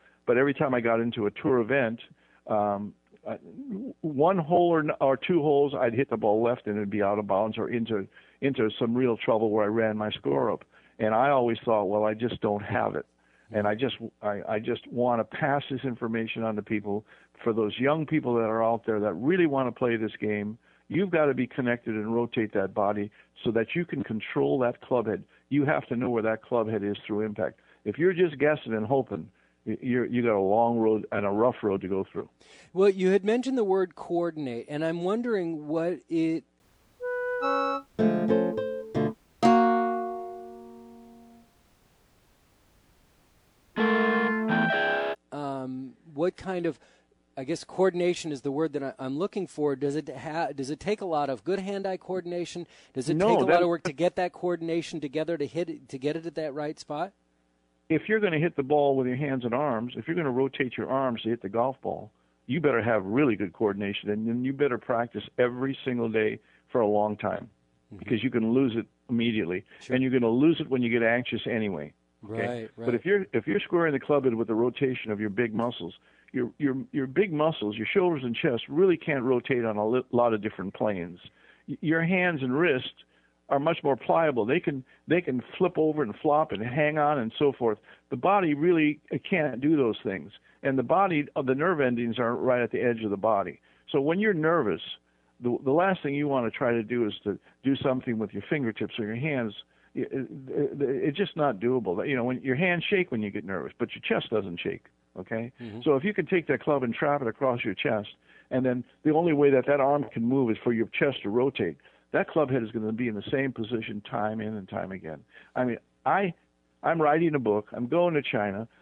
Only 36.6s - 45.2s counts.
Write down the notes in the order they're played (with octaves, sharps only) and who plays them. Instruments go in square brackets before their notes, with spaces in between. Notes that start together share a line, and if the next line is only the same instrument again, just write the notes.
[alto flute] B4
[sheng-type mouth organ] C#4 E6
[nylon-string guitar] D3 F3 G#3 A3
F3 C#4 A4 C5
C5
D2 B2 D3 F4
[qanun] A#3 F#4
[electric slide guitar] G#3 A#4 [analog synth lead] A3 [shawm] F4
[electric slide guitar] E3 F3 B3 [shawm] G5
[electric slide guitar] G#4 D5 E5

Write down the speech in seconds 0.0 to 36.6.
but every time I got into a tour event, um, uh, one hole or, or two holes, I'd hit the ball left and it'd be out of bounds or into into some real trouble where I ran my score up. And I always thought, well, I just don't have it, and I just I, I just want to pass this information on to people for those young people that are out there that really want to play this game. You've got to be connected and rotate that body so that you can control that club head. You have to know where that club head is through impact. If you're just guessing and hoping, you're you got a long road and a rough road to go through. Well, you had mentioned the word coordinate, and I'm wondering what it,